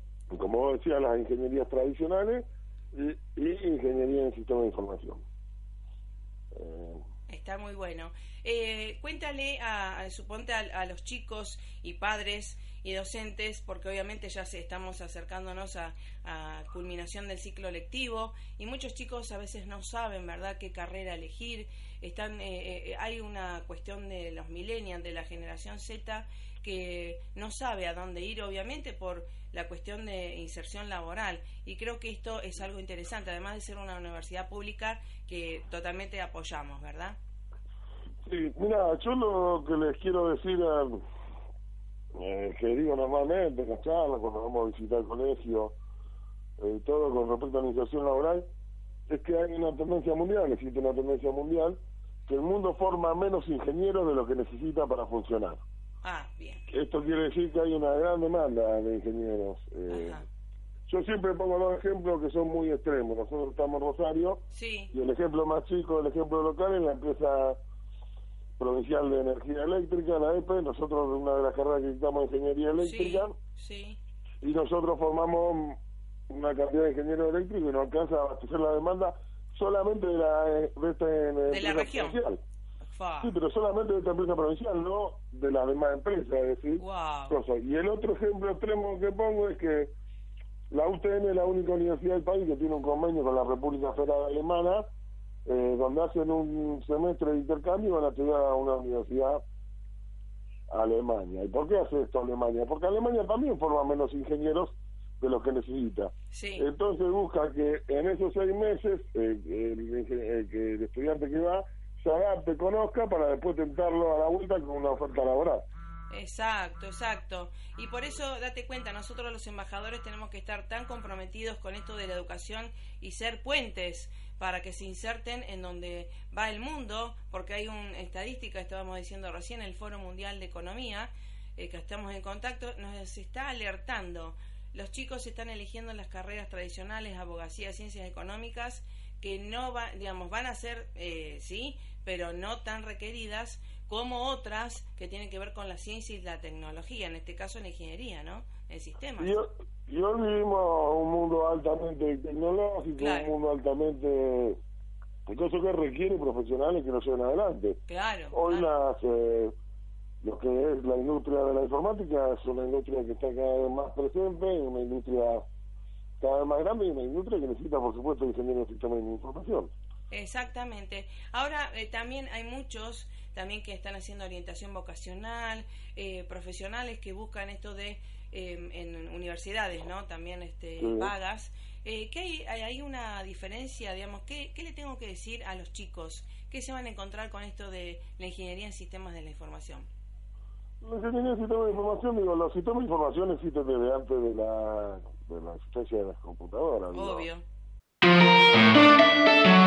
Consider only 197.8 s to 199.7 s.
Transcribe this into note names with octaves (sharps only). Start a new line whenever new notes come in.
F3
A#4
A2
D4
E5
A4
F#3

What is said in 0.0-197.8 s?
como vos decías, las ingenierías tradicionales y, ingeniería en sistema de información. Eh, Está muy bueno. Eh, cuéntale, a, suponte a, los chicos y padres y docentes, porque obviamente ya se, estamos acercándonos a, culminación del ciclo lectivo y muchos chicos a veces no saben, ¿verdad?, qué carrera elegir. Están, eh, eh, hay una cuestión de los millennials, de la generación Z, que no sabe a dónde ir, obviamente, por la cuestión de inserción laboral. Y creo que esto es algo interesante, además de ser una universidad pública que totalmente apoyamos, ¿verdad? Sí, mira, yo lo que les quiero decir a, eh, que digo normalmente en las charlas, cuando vamos a visitar el colegio, eh, todo con respecto a la inserción laboral, es que hay una tendencia mundial, existe una tendencia mundial, que el mundo forma menos ingenieros de lo que necesita para funcionar. Ah, bien. Esto quiere decir que hay una gran demanda de ingenieros. Eh, yo siempre pongo dos ejemplos que son muy extremos. Nosotros estamos en Rosario y el ejemplo más chico, el ejemplo local es la empresa provincial de energía eléctrica, la EPE, nosotros una de las carreras que dictamos ingeniería eléctrica. Sí, y nosotros formamos una cantidad de ingenieros eléctricos y nos alcanza a abastecer la demanda solamente de la, de esta de la región. Provincial. Sí, pero solamente de esta empresa provincial, no de las demás empresas, es decir, cosas. Y el otro ejemplo extremo que pongo es que la UTN es la única universidad del país que tiene un convenio con la República Federal Alemana, eh, donde hacen un semestre de intercambio van a estudiar a una universidad Alemania. ¿Y por qué hace esto Alemania? Porque Alemania también forma menos ingenieros de los que necesita. Entonces busca que en esos seis meses eh, el, que el estudiante que va se adapte, conozca para después tentarlo a la vuelta con una oferta laboral. Exacto, exacto. Y por eso date cuenta, nosotros los embajadores tenemos que estar tan comprometidos con esto de la educación y ser puentes para que se inserten en donde va el mundo, porque hay una estadística, estábamos diciendo recién, el Foro Mundial de Economía, eh, que estamos en contacto, nos está alertando. Los chicos están eligiendo las carreras tradicionales, abogacía, ciencias económicas, que no va, digamos, van a ser, eh, sí, pero no tan requeridas como otras que tienen que ver con la ciencia y la tecnología, en este caso la ingeniería, ¿no? El sistema. Yo, yo vivimos un mundo altamente tecnológico, un mundo altamente... Entonces que requiere profesionales que nos lleven adelante. Claro. Hoy las... Eh, lo que es la industria de la informática es una industria que está cada vez más presente, una industria cada vez más grande y una industria que necesita, por supuesto, ingenieros de sistemas de información. Exactamente. Ahora eh, también hay muchos también que están haciendo orientación vocacional, eh, profesionales que buscan esto de em, en universidades, ¿no? También este, vagas. Eh, ¿qué hay, hay, una diferencia, digamos, ¿qué, ¿qué le tengo que decir a los chicos? ¿Qué se van a encontrar con esto de la ingeniería en sistemas de la información? La ingeniería en sistemas de información, digo, los sistemas de información existen desde antes de la, de la existencia de las computadoras. Obvio.